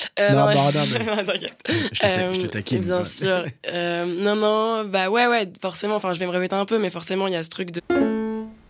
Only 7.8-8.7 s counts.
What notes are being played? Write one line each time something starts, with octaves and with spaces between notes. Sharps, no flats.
F4
C#4
A3